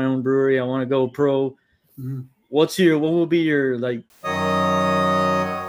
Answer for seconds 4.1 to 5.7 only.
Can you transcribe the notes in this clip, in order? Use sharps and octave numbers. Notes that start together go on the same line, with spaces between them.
F#2 D#3 F#3 C#5 D#5 D#6